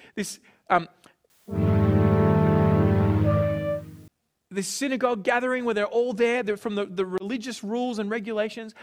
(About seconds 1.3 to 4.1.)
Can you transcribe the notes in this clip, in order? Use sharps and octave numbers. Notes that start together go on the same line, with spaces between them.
F2 G#2 D#3 G3 A3
D5